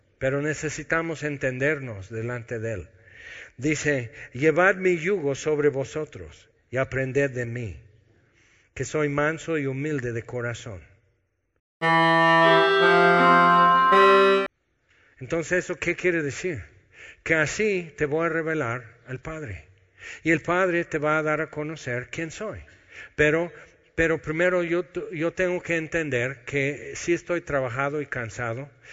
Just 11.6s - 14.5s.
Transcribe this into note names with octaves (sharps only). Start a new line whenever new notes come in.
E3
G4 E5
F3
C4
G3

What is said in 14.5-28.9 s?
entonces, ¿eso qué quiere decir? Que así te voy a revelar al Padre. Y el Padre te va a dar a conocer quién soy. Pero, pero primero yo, yo tengo que entender que sí estoy trabajado y cansado,